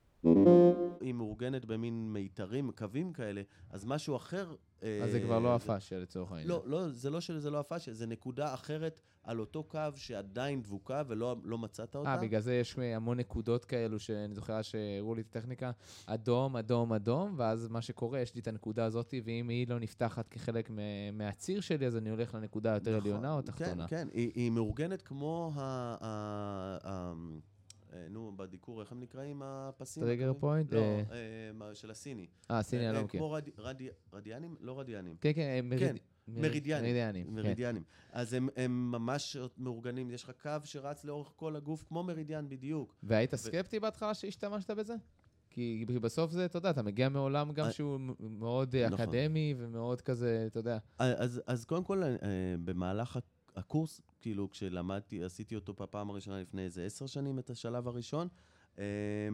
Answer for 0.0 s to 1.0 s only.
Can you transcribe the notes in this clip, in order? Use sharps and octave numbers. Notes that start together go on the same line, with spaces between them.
E2
G2
F3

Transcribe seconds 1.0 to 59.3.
היא מאורגנת במין מיתרים, קווים כאלה, אז משהו אחר... אז זה כבר לא אה, הפאשיה לצורך העניין. לא, לא, זה לא שזה לא הפאשיה, זה נקודה אחרת על אותו קו שעדיין דבוקה ולא לא מצאת אותה. אה, בגלל זה יש המון נקודות כאלו, שאני זוכר שהראו לי את הטכניקה, אדום, אדום, אדום, ואז מה שקורה, יש לי את הנקודה הזאת, ואם היא לא נפתחת כחלק מהציר שלי, אז אני הולך לנקודה היותר נכון. עליונה או תחתונה. כן, כן, היא, היא מאורגנת כמו ה... ה, ה אה, נו, בדיקור, איך הם נקראים הפסים? trigger? point? לא, אה. אה, של הסיני. אה, סיני, אני אה, לא מכיר. כמו רד, רדי, רדיאנים? לא רדיאנים. כן, כן, כן, מר- מרידיאנים. מרידיאנים. כן. מרידיאנים. אז הם, הם ממש מאורגנים, יש לך קו שרץ לאורך כל הגוף, כמו מרידיאן בדיוק. והיית סקפטי בהתחלה שהשתמשת בזה? כי בסוף זה, אתה יודע, אתה מגיע מעולם גם אה, שהוא מאוד אה, נכון. אקדמי ומאוד כזה, אתה יודע. אז, אז קודם כל, אה, במהלך הקורס, כאילו, כשלמדתי, עשיתי אותו בפעם הראשונה לפני איזה עשר שנים, את השלב הראשון, אה,